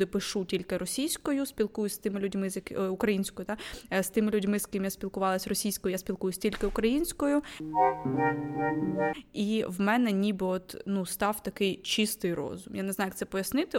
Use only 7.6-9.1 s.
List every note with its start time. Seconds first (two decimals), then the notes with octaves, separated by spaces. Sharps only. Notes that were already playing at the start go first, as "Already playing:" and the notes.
Already playing: D#3
7.74 G4 C5 F#5 A#5
8.05 C3
8.14 D3 A#4 D5 G5
8.54 D3 A#4 D5 G5
8.68 D#3
8.82 F#3
8.94 D#3 A#4 D5 G5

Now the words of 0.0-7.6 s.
пишу тільки російською, спілкуюся з тими людьми, з е, українською, та е, з тими людьми, з ким я спілкувалася російською, я спілкуюся тільки українською,